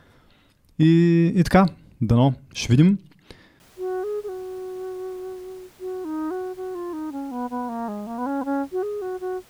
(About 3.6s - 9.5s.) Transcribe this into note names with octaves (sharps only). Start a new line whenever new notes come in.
F#4
G#4
G#4
F#4
F#4
D#4
F#4
F#4
F4
D#4
C#4
B3
B3
A#3
G#3
A#3
B3
C#4
B3
C#4
F#4
G#4
F#4
F#4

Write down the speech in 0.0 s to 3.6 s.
И, и така, дано, ще видим.